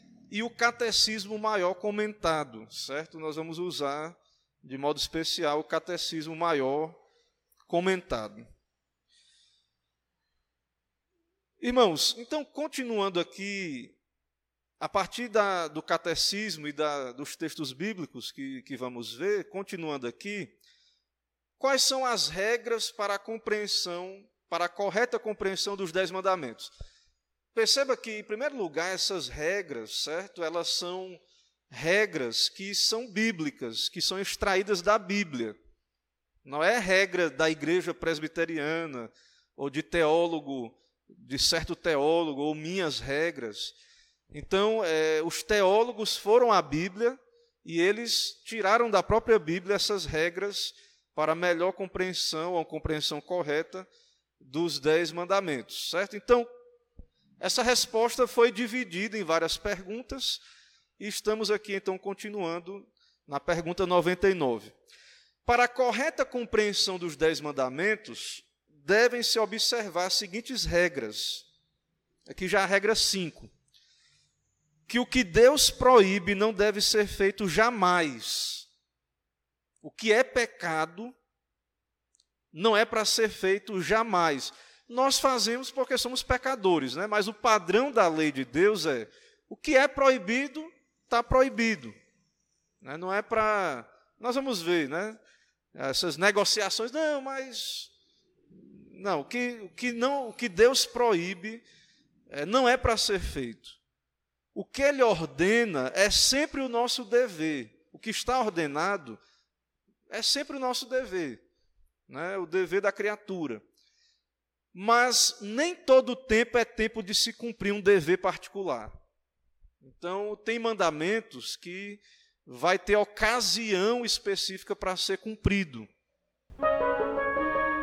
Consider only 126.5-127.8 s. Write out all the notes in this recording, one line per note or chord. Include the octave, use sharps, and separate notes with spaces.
C#4 D#5
B4
A4
C#5
D#4 C#5
C#5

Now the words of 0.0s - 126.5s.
e o catecismo maior comentado, certo? Nós vamos usar de modo especial, o Catecismo Maior comentado. Irmãos, então, continuando aqui, a partir da, do catecismo e da, dos textos bíblicos que, que vamos ver, continuando aqui, quais são as regras para a compreensão, para a correta compreensão dos Dez Mandamentos? Perceba que, em primeiro lugar, essas regras, certo? Elas são regras que são bíblicas, que são extraídas da Bíblia. Não é regra da igreja presbiteriana, ou de teólogo, de certo teólogo, ou minhas regras. Então, é, os teólogos foram à Bíblia e eles tiraram da própria Bíblia essas regras para melhor compreensão, ou compreensão correta dos dez mandamentos, certo? Então, essa resposta foi dividida em várias perguntas e estamos aqui então continuando na pergunta 99. Para a correta compreensão dos dez mandamentos, devem-se observar as seguintes regras. Aqui já a regra 5. Que o que Deus proíbe não deve ser feito jamais. O que é pecado não é para ser feito jamais. Nós fazemos porque somos pecadores, né? mas o padrão da lei de Deus é: o que é proibido, está proibido. Né? Não é para. Nós vamos ver, né? essas negociações, não, mas não, o que, o que não, o que Deus proíbe é, não é para ser feito. O que Ele ordena é sempre o nosso dever. O que está ordenado é sempre o nosso dever, né? O dever da criatura. Mas nem todo tempo é tempo de se cumprir um dever particular. Então, tem mandamentos que vai ter ocasião específica para ser cumprido.